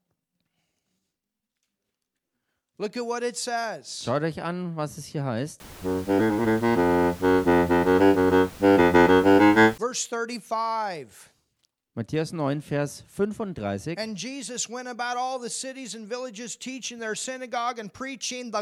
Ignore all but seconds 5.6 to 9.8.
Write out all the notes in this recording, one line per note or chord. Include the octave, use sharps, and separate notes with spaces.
F#2
G2
A2
G#2
A#2
A2
A#2
F2
F#2
F2
F2
F#2
G2
F#2
F#2
G2
F2
F2
F#2
G2
G#2
A2